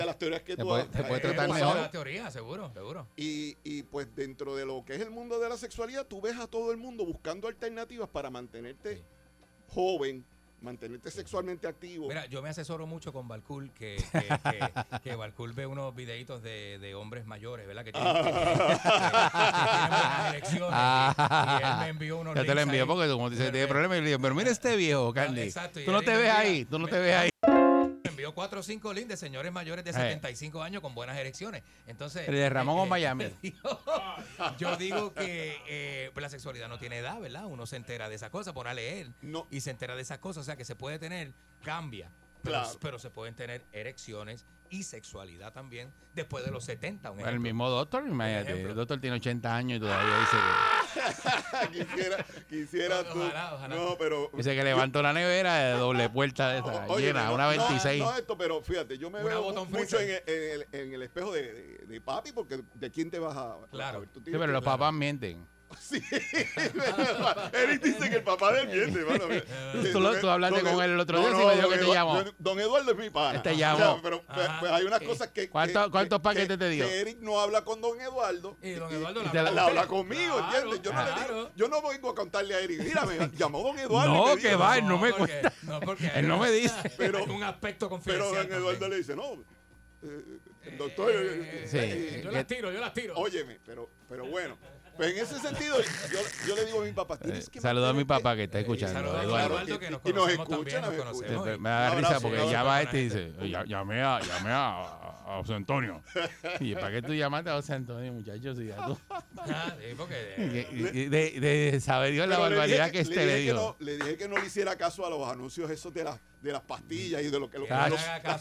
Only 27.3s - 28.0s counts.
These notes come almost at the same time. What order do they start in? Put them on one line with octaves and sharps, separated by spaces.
E5 C#4 F4 C5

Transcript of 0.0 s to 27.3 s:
de las teorías que Te tú puede- has- te puede tratar eh, mejor. es la teoría, seguro, seguro. Y, y pues dentro de lo que es el mundo de la sexualidad, tú ves a todo el mundo buscando alternativas para mantenerte joven, mantenerte sexualmente activo. Mira, yo me asesoro mucho con Balcool, que, que, que, que Balcool ve unos videitos de, de hombres mayores, ¿verdad? Que tienen, tienen buenas erecciones. y, y él me envió unos Yo te lo ahí. porque tú como dices, Pero tiene problemas. Y le digo, pero mira este viejo, Candy. Exacto, Tú no te ves ahí, tú no me- te ves no, ahí.